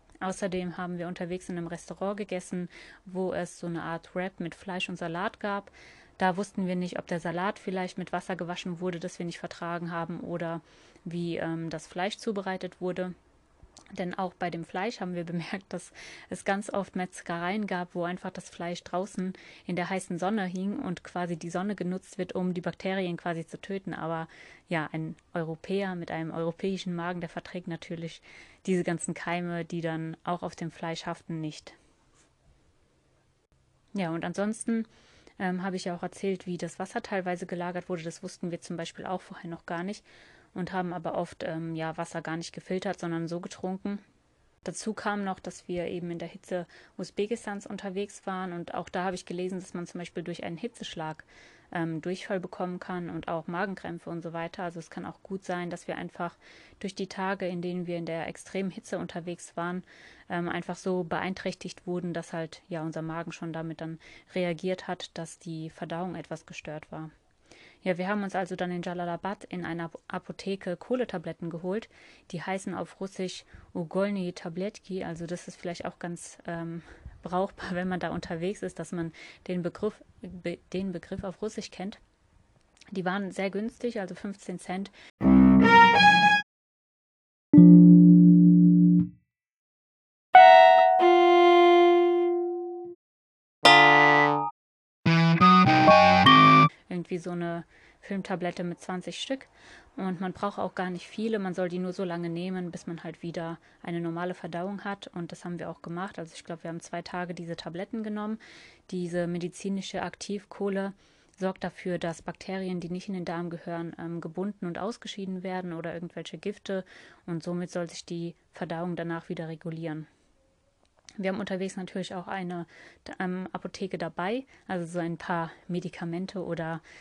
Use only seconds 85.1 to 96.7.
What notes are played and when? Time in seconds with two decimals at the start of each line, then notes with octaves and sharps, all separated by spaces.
85.21 C2
85.64 A#4
85.97 G#5
87.54 F3 D4
90.35 E5 F#5 A#5
91.00 F4
93.65 D3 F4 G#5 A#5 D#6 B6
95.06 E3
95.41 F#3 D#6
95.66 C2 D#4 G5
95.87 F#2 D#5 G#5 C#6
96.26 D#3 C4 C#6 D6 A#6 G7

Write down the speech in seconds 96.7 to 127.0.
irgendwie so eine Filmtablette mit 20 Stück. Und man braucht auch gar nicht viele, man soll die nur so lange nehmen, bis man halt wieder eine normale Verdauung hat. Und das haben wir auch gemacht. Also ich glaube, wir haben zwei Tage diese Tabletten genommen. Diese medizinische Aktivkohle sorgt dafür, dass Bakterien, die nicht in den Darm gehören, ähm, gebunden und ausgeschieden werden oder irgendwelche Gifte. Und somit soll sich die Verdauung danach wieder regulieren. Wir haben unterwegs natürlich auch eine ähm, Apotheke dabei, also so ein paar Medikamente oder